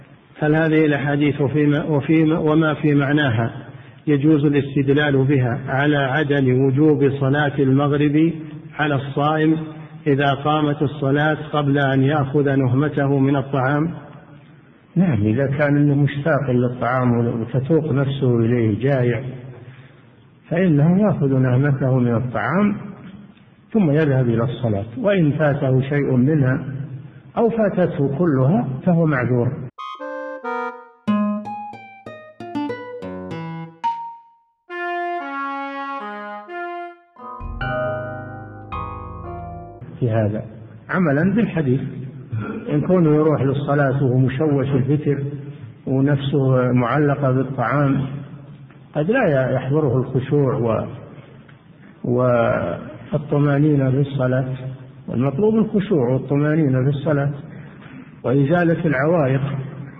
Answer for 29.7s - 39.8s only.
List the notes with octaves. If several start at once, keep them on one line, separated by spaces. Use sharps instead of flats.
C6 C#6 D#6
D4 C5
B3 A#4
G#3
G#5
G5
D#5
F4
D4
B4
F#2
E3
A#5
F4
C#4
G#3
F4
A#2 B3 C6
F1 C#2 D#7
G#1 C3 G#3 G4 D#5 G5 F6 F#6
G#2
G#1 E2 B4 G#5 A#5 C6 C#6 D#6
F4 D5 F5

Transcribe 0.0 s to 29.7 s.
هل هذه الأحاديث وفيما, وفيما وما في معناها؟ يجوز الاستدلال بها على عدم وجوب صلاة المغرب على الصائم إذا قامت الصلاة قبل أن يأخذ نهمته من الطعام؟ نعم إذا كان مشتاق للطعام وتتوق نفسه إليه جائع فإنه يأخذ نهمته من الطعام ثم يذهب إلى الصلاة وإن فاته شيء منها أو فاتته كلها فهو معذور